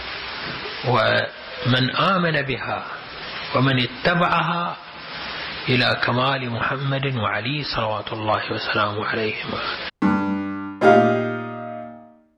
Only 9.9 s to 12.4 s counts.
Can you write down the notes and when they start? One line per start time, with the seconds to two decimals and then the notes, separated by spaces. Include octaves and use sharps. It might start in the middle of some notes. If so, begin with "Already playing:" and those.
10.02 G2
10.81 A#2 D#4 G4 F5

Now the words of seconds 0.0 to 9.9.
ومن آمن بها ومن اتبعها إلى كمال محمد وعلي صلوات الله وسلامه عليهما؟